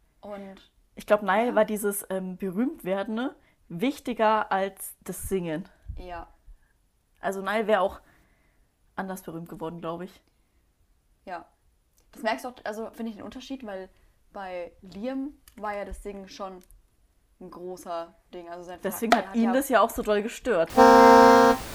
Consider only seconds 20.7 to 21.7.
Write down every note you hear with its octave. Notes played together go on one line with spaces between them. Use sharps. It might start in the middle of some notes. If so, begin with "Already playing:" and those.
A#3 C4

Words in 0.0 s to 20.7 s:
Und Ich glaube, Niall war dieses ähm, Berühmtwerdende wichtiger als das Singen. ja, Also Niall wäre auch anders berühmt geworden, glaube ich. ja. Das merkst du auch, also finde ich den Unterschied, weil bei Liam war ja das Singen schon ein großer Ding. Also sein Deswegen Vater hat ihn das ja auch so doll gestört.